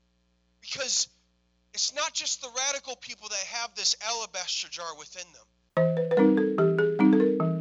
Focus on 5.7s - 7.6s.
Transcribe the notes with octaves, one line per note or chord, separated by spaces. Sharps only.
E3 C5
B4
B4
G3 C4 D#4 A#4
A4
E3 G4
G#4
G3 C4 D#4
A4
A#4
E3